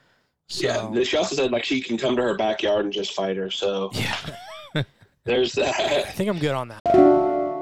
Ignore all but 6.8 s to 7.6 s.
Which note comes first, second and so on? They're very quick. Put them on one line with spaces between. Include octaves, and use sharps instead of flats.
F5 E5 F#4 D4